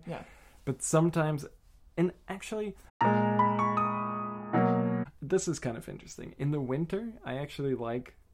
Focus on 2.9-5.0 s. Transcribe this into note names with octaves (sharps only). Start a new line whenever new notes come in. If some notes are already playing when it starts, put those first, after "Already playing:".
A#2 G#3 A#5
B5
C#6
D#6
B2 F#3 A#3